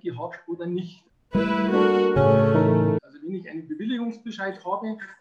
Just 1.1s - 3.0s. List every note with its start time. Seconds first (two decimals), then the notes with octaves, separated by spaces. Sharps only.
1.35 G3 A3 E4 B4
1.72 A#3 D4 F#4 A4 A#4
2.16 A2 C#3 A3 C#4 G#4
2.54 E3 D#4 A#4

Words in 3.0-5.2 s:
Also wenn ich einen Bewilligungsbescheid habe